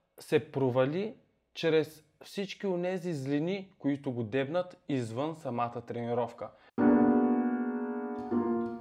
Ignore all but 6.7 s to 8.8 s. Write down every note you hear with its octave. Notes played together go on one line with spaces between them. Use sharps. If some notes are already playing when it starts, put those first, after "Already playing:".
A#3 B3 D4 F#4 G#4
A#3 F4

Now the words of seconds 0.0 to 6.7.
се провали чрез всички онези злини, които го дебнат извън самата тренировка,